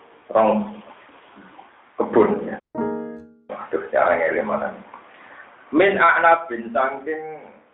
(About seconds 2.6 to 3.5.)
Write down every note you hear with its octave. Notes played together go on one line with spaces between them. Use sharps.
A#3 D#4 G#4